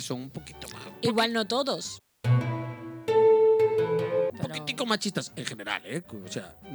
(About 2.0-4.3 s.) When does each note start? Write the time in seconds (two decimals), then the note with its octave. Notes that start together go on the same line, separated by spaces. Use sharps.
2.24 B2
2.41 E4
3.08 A4
3.59 A4
3.78 E3
3.99 F3